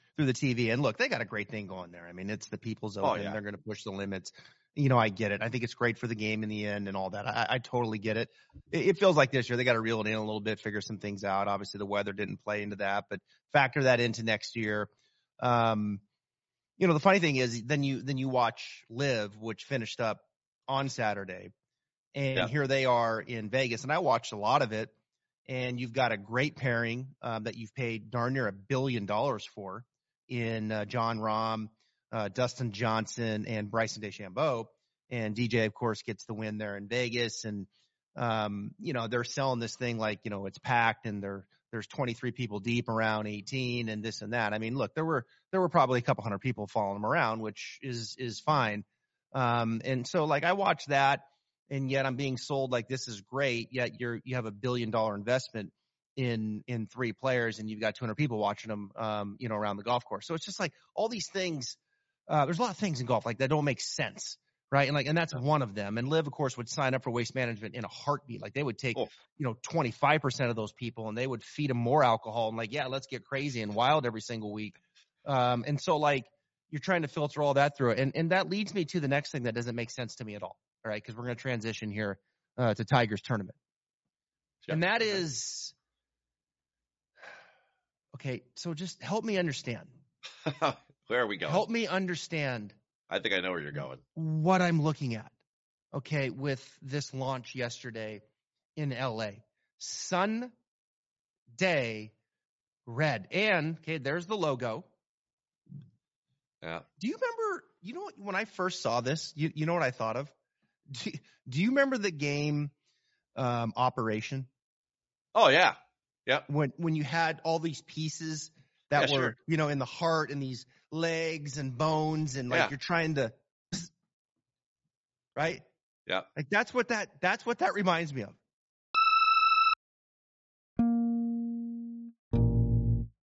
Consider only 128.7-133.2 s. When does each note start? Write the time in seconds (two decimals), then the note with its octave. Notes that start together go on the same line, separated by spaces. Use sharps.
128.95 E6
130.79 A#3
132.33 A1 A#2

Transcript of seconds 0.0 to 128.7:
through the TV. And look, they got a great thing going there. I mean, it's the people's open. Oh, yeah. They're going to push the limits. You know, I get it. I think it's great for the game in the end and all that. I, I totally get it. it. it. feels like this year they got to reel it in a little bit, figure some things out. Obviously, the weather didn't play into that, but factor that into next year. Um, you know, the funny thing is then you, then you watch LIV, which finished up on Saturday and yeah. here they are in Vegas and I watched a lot of it and you've got a great pairing, um, that you've paid darn near a billion dollars for in, uh, Jon Rahm, uh, Dustin Johnson and Bryson DeChambeau. And DJ, of course, gets the win there in Vegas. And, um, you know, they're selling this thing like, you know, it's packed and there, there's 23 people deep around 18 and this and that. I mean, look, there were, there were probably a couple hundred people following them around, which is, is fine. Um, and so like I watch that and yet I'm being sold like this is great. Yet you're, you have a billion dollar investment in, in three players and you've got 200 people watching them, um, you know, around the golf course. So it's just like all these things, uh, there's a lot of things in golf like that don't make sense right? And like, and that's one of them. And LIV, of course, would sign up for waste management in a heartbeat. Like they would take, you know, 25% of those people and they would feed them more alcohol and like, yeah, let's get crazy and wild every single week. Um, and so like you're trying to filter all that through it. And, and that leads me to the next thing that doesn't make sense to me at all. All right. Cause we're going to transition here, uh, to Tigers tournament. And that is, okay. So just help me understand. Where are we going? Help me understand I think I know where you're going. What I'm looking at, okay, with this launch yesterday in LA, Sun Day Red, and okay, there's the logo. Yeah. Do you remember? You know when I first saw this, you you know what I thought of? Do, do you remember the game um, Operation? Oh yeah, yeah. When when you had all these pieces that yeah, were, sure. you know, in the heart and these legs and bones and like yeah. you're trying to, right? Yeah. Like that's what that, that's what that reminds me of